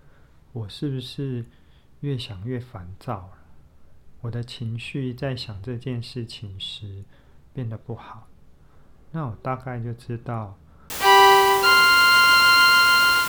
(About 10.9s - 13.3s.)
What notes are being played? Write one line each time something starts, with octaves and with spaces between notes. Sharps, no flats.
G4 B5
C6 F6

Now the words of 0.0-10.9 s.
我是不是越想越烦躁了？我的情绪在想这件事情时变得不好，那我大概就知道